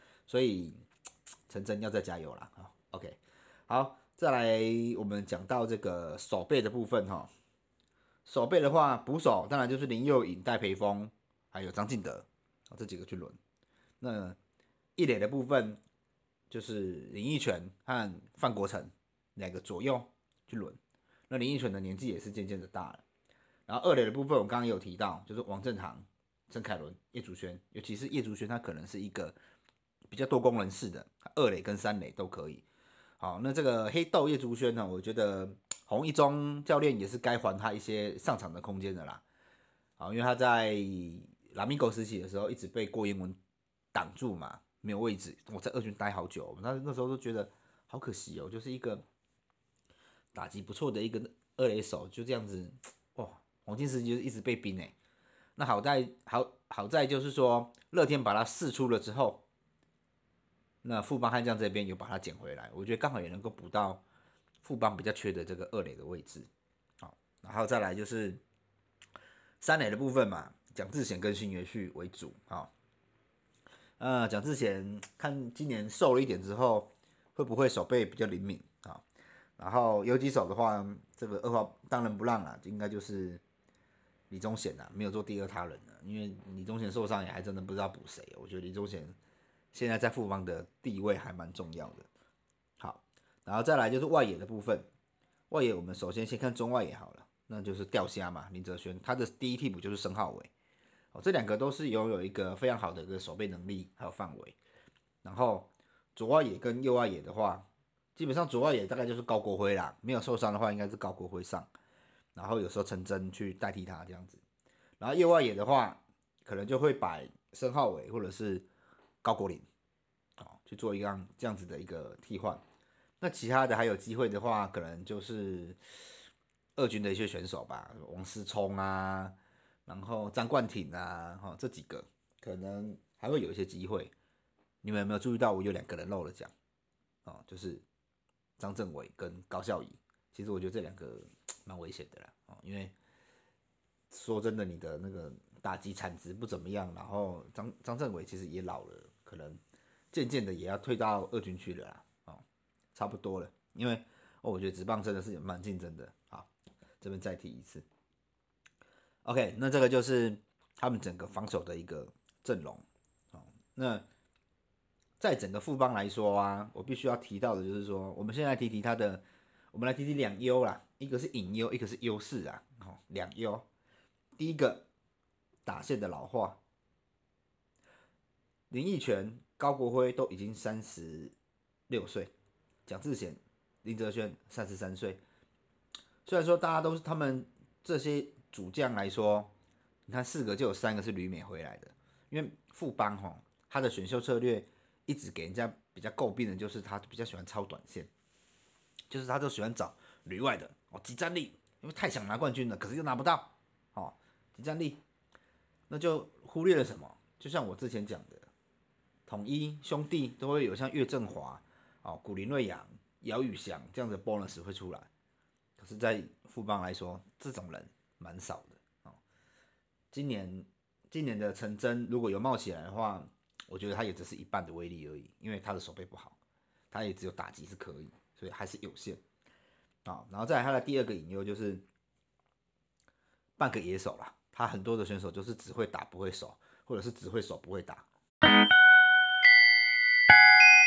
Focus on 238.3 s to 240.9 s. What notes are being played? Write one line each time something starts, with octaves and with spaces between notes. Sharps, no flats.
G#3 B3 D#4 G7
F#5
B6 C7
F#5 G#5 C7
D#7